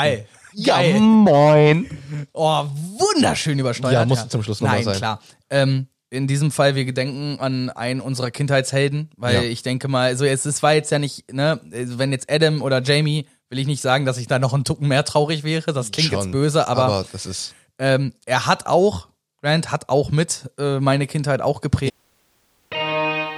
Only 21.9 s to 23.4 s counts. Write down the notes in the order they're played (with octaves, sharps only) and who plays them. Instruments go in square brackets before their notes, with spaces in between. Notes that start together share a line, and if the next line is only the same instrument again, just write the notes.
[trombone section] D#3 [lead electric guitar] D#5 A#5